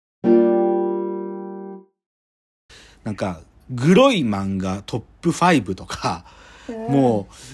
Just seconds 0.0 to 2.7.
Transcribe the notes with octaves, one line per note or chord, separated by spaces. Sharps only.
G3 A#3 D4 F4 G4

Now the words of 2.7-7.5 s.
なんか、グロい漫画トップ5とか、もう、